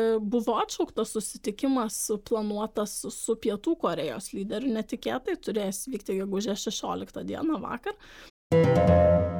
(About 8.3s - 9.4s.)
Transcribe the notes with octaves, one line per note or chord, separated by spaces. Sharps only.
E3
C3
F2
F2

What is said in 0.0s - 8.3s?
buvo atšauktas susitikimas planuotas su Pietų Korejos lyderiu, netikėtai turėjęs vykti gegužės 16 dieną vakar